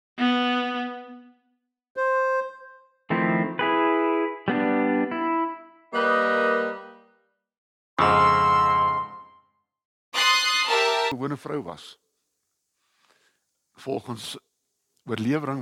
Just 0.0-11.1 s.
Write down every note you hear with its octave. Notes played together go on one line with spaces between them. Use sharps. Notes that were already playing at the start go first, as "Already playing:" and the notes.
B3
C5
D#3 F3 A3 C4 E4
E4 G#4 B4
G3 B3 D4
E4
G3 A#3 A#4 B4 D#5
F2 G#2 C#3 C6 E6
C6 D#6 F#6 A6 C7
G4 A#4 E5 A5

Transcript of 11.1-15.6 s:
gewone vrou was. Volgens oorlewering